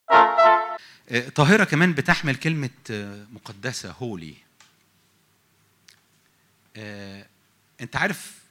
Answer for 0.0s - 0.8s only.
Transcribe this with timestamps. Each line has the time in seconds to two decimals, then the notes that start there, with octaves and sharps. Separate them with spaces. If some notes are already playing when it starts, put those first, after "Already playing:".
0.10 A3 C#4 F4 A#4 E5
0.38 F4 A4 E5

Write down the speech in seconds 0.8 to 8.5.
آه، طاهرة كمان بتحمل كلمة آه، مقدسة هولي انت عارف